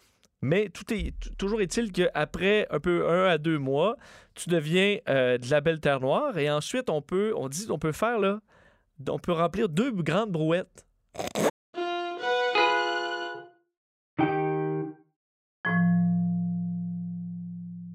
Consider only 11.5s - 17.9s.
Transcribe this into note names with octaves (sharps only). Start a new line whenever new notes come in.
F4
B4 F#5
F4 G#4 B4 F#6
D#3 D#4 G4 G5
A2 F3